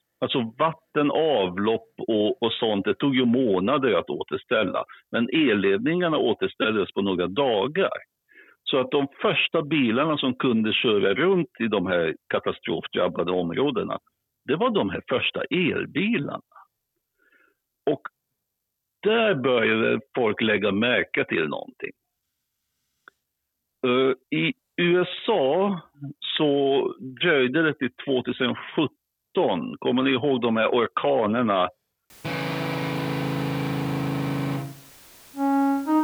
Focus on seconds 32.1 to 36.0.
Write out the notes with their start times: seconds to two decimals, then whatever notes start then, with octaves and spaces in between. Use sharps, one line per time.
32.25 C#3 E3
35.36 C#4
35.87 D#4